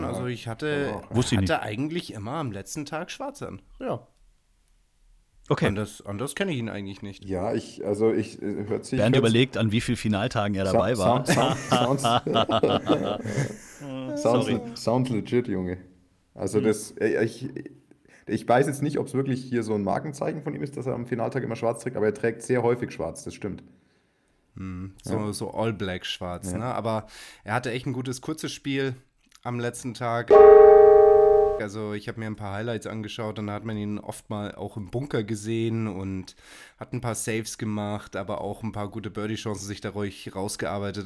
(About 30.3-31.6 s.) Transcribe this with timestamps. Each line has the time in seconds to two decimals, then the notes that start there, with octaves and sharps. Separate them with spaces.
30.31 G#4 A4 D#5 G5 C#6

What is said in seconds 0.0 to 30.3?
Ja, also ich hatte. Wusste ich hatte nicht. eigentlich immer am letzten Tag schwarz an. Ja. Okay. Anders, anders kenne ich ihn eigentlich nicht. Ja, ich, also ich, äh, hört sich. Bernd überlegt, an wie vielen Finaltagen er dabei war. Sound, sound, sounds, sounds, sounds legit, Junge. Also das, äh, ich, ich weiß jetzt nicht, ob es wirklich hier so ein Markenzeichen von ihm ist, dass er am Finaltag immer schwarz trägt, aber er trägt sehr häufig schwarz, das stimmt. So, so All-Black schwarz, ne? Aber er hatte echt ein gutes kurzes Spiel am letzten Tag.